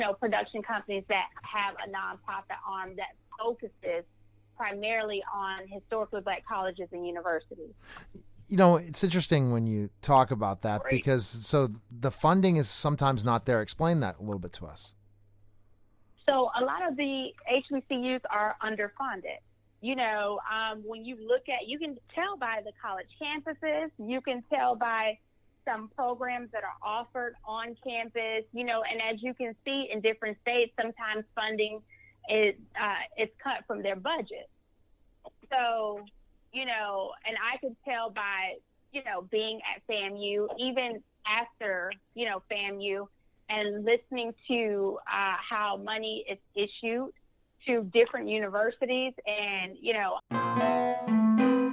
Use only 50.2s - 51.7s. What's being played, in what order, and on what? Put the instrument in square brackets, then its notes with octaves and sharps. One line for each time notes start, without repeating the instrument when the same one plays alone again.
[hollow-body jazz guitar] A#2 C5
B3 E5
A3
C4 B4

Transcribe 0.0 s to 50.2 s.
know, production companies that have a nonprofit arm that focuses primarily on historically black colleges and universities. You know, it's interesting when you talk about that Great. because so the funding is sometimes not there. Explain that a little bit to us. So a lot of the HBCUs are underfunded. You know, um, when you look at, you can tell by the college campuses, you can tell by some programs that are offered on campus. You know, and as you can see in different states, sometimes funding is uh, is cut from their budget. So, you know, and I could tell by you know being at FAMU, even after you know FAMU, and listening to uh, how money is issued to different universities and you know